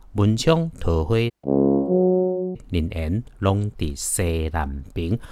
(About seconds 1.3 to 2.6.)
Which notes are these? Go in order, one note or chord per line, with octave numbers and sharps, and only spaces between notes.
C#2
F#3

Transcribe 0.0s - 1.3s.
文昌桃花